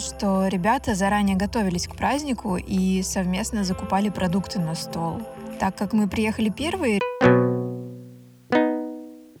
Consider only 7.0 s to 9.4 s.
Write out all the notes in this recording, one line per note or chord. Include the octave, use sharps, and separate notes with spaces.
B4
B2 F#3 B3 C4
B3 D#4